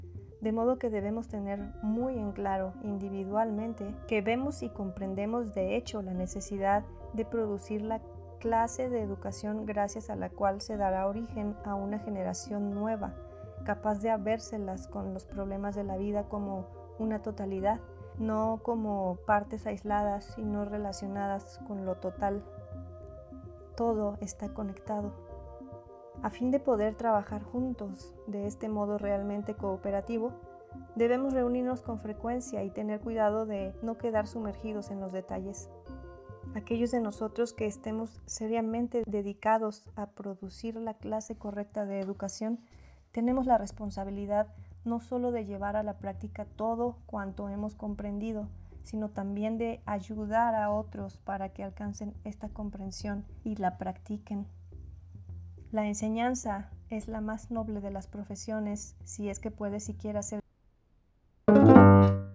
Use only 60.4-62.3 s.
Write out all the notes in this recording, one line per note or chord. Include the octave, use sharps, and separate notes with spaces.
G#3
C#4
A2
C4
G2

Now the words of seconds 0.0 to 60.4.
De modo que debemos tener muy en claro individualmente que vemos y comprendemos de hecho la necesidad de producir la clase de educación gracias a la cual se dará origen a una generación nueva, capaz de habérselas con los problemas de la vida como una totalidad, no como partes aisladas y no relacionadas con lo total todo está conectado. A fin de poder trabajar juntos de este modo realmente cooperativo, debemos reunirnos con frecuencia y tener cuidado de no quedar sumergidos en los detalles. Aquellos de nosotros que estemos seriamente dedicados a producir la clase correcta de educación, tenemos la responsabilidad no solo de llevar a la práctica todo cuanto hemos comprendido, sino también de ayudar a otros para que alcancen esta comprensión y la practiquen. La enseñanza es la más noble de las profesiones, si es que puede siquiera ser